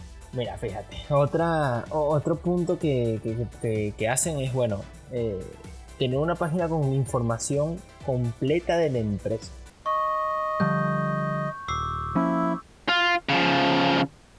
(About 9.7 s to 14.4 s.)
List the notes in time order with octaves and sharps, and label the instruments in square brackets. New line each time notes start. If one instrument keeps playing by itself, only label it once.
[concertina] D#5 [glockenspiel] C#6
[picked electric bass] D3 F3 G3 [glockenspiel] G6
[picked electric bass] D#1 [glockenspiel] D6 E6 C7
[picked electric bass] F3 A#3 C#4 [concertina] E4
[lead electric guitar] F4
C#3 F3